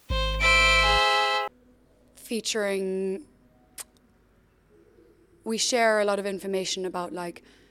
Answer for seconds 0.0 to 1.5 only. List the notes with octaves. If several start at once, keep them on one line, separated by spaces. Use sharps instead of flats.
G#1 C5
C5 E5 D7
G#4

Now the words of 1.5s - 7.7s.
featuring we share a lot of information about like